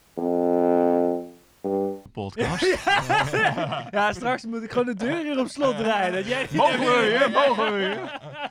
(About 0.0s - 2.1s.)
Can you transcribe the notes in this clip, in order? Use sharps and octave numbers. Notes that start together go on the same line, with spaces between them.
F2
G2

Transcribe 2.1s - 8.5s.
podcast? ja, straks moet ik gewoon de deur hier op slot draaien. Dat jij mogen we weer? Mogen we weer?